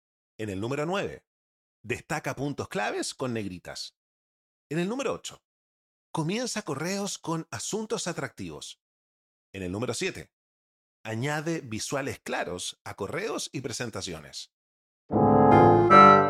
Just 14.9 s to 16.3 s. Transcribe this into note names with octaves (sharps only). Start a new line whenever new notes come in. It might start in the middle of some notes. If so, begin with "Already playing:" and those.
C#2 A2 D3 D#3 C4 G#4
A1 G#3 F4 G5
G2 D3 G3 C#5 F5 E6